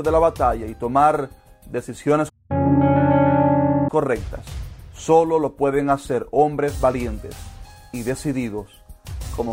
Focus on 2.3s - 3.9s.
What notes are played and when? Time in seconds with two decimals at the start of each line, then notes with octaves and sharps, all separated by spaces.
2.50 F2 C#3 F3 C#4
2.65 D4
2.81 C#4
2.96 D4
3.11 C#4
3.26 D4